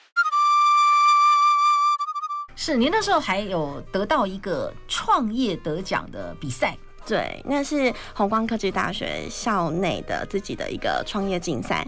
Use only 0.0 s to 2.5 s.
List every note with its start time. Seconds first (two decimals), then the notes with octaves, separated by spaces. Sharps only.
0.17 F6
0.24 D#6
0.31 D6
1.99 D6
2.07 D#6
2.14 D6
2.21 D#6
2.29 D6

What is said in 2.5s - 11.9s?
是，您那时候还有得到一个创业得奖的比赛。对，那是红光科技大学校内的自己的一个创业竞赛。